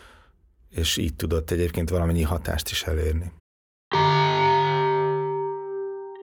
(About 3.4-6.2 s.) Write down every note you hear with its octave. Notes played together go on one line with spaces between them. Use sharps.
G4 A#5